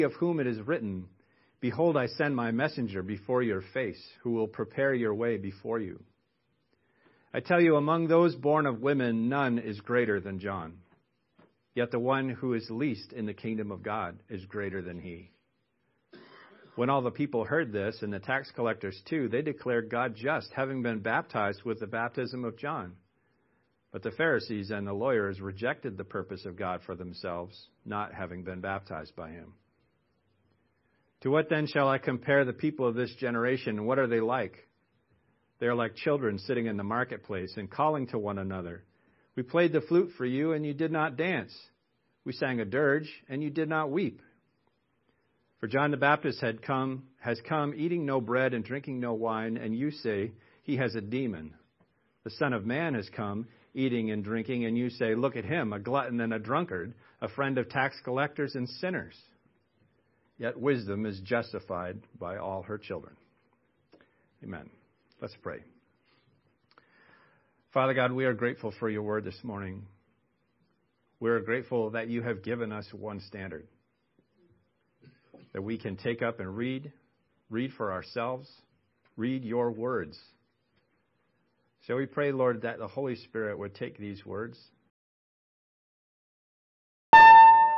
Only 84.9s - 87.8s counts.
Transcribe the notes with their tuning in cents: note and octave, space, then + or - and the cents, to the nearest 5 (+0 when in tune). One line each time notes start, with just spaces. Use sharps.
A5 +35